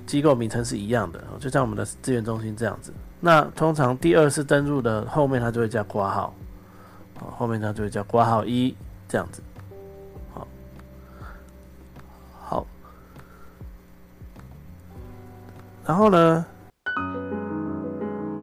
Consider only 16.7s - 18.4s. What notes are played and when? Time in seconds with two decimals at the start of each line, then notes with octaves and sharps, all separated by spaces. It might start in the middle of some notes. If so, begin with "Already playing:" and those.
16.86 F#6
16.96 F#2 D#6
17.14 B3
17.31 G#3
17.49 D#3
17.66 F#2
17.84 B3
18.01 G#3
18.18 D#3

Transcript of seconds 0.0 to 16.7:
机构名称是一样的，哦就像我们的资源中心这样子。那通常第二次登入的后面它就会加括号，哦，后面它就会加括号一这样子。好，好，然后呢，